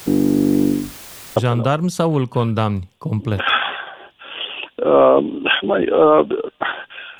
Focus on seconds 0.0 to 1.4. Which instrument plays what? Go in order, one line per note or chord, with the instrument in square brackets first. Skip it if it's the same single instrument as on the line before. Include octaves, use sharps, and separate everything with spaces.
[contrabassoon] G1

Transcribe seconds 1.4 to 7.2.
jandarm sau îl condamni complet? Uh, mai, uh,